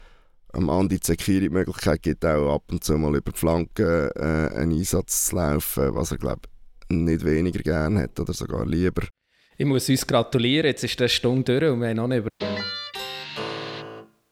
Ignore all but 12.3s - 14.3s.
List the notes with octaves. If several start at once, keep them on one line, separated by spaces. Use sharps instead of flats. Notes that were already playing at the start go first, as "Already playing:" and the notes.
G2 A#2 G#3
D5 F6 B6
D2 G4 C5 A#5
A1 D3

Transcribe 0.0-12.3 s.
am, Andi Zekiri die Möglichkeit gibt, auch ab und zu mal über die Flanken äh, einen Einsatz zu laufen, was er, glaube nicht weniger gerne hat oder sogar lieber. Ich muss uns gratulieren, jetzt ist der Stunde durch und wir haben noch nicht über